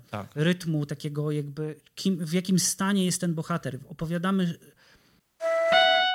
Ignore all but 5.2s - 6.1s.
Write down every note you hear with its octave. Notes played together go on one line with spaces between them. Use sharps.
E5
F#5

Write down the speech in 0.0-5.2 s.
Tak. Rytmu takiego jakby, kim, w jakim stanie jest ten bohater. Opowiadamy